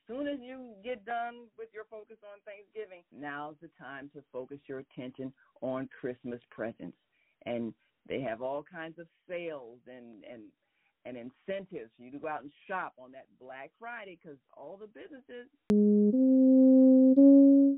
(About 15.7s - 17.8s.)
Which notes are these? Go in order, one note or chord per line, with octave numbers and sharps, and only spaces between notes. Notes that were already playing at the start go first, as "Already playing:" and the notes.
Already playing: G#3
C4
C#4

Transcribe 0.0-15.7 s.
soon as you get done with your focus on Thanksgiving, now's the time to focus your attention on Christmas presents. And they have all kinds of sales and, and, and incentives for you to go out and shop on that Black Friday because all the businesses,